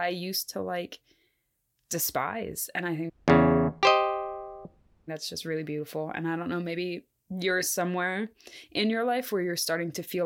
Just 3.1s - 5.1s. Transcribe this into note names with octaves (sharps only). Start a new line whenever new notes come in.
E2 C#3
G4 C5 D#5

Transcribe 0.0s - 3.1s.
I used to like despise. And I think